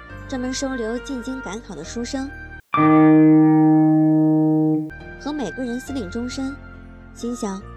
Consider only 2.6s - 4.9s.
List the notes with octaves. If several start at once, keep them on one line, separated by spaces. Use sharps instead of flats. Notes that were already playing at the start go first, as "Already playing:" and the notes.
D#3 D6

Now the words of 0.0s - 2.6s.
专门收留进京赶考的书生，